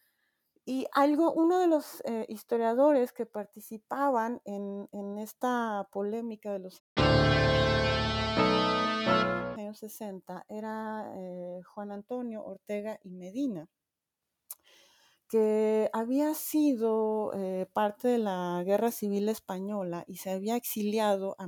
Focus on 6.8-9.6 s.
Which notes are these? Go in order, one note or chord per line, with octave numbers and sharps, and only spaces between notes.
D1 A#1 D3 E3 A3 C5 F7
B1 D#4 A4 D#6
B1 F4 C#5 E6 F6